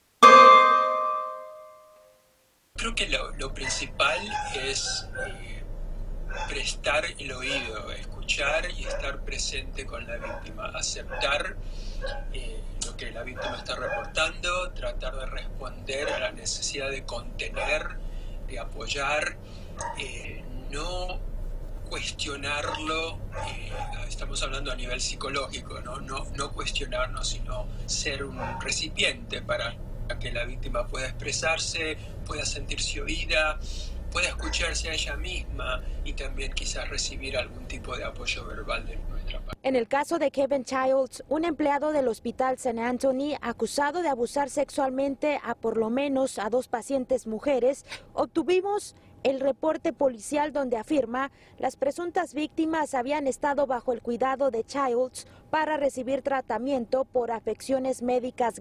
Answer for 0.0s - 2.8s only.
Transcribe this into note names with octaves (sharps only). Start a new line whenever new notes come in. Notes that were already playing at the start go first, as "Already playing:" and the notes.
C5 D#5 D6